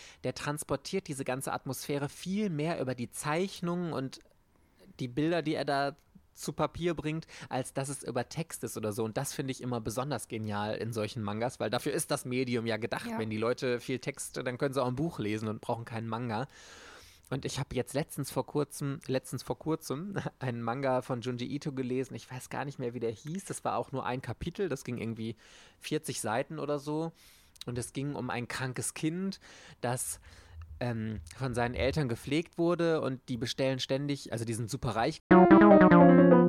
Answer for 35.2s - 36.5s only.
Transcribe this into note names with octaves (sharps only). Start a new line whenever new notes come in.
F#3 F4
G3 E4
G#3
G3 D#4
F#3
F3 D4
C#4
C4
C#4
B3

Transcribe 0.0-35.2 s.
der transportiert diese ganze Atmosphäre viel mehr über die Zeichnungen und die Bilder, die er da zu Papier bringt, als dass es über Text ist oder so. Und das finde ich immer besonders genial in solchen Mangas, weil dafür ist das Medium ja gedacht. Ja. Wenn die Leute viel Text, dann können sie auch ein Buch lesen und brauchen keinen Manga. Und ich habe jetzt letztens vor kurzem, letztens vor kurzem einen Manga von Junji Ito gelesen. Ich weiß gar nicht mehr, wie der hieß. Das war auch nur ein Kapitel. Das ging irgendwie 40 Seiten oder so. Und es ging um ein krankes Kind, das ähm, von seinen Eltern gepflegt wurde und die bestellen ständig, also die sind super reich